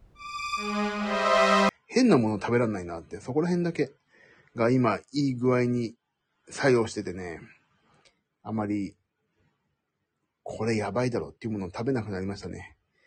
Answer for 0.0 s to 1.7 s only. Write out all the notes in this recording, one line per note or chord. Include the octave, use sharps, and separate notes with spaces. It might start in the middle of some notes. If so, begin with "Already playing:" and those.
D6 D#7
G#3
G3 C5 D#5 E5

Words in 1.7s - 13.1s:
変なもの食べらんないなって、そこら辺だけが今、いい具合に作用しててね、あまり、これやばいだろっていうものを食べなくなりましたね。